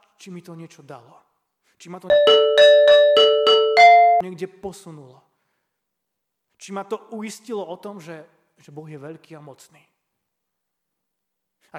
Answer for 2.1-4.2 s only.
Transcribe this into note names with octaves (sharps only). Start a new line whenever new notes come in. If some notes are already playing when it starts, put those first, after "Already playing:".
Already playing: D5
A4
D5
D5
A4
A4
F5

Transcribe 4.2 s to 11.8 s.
niekde posunulo. Či ma to uistilo o tom, že, že Boh je veľký a mocný. A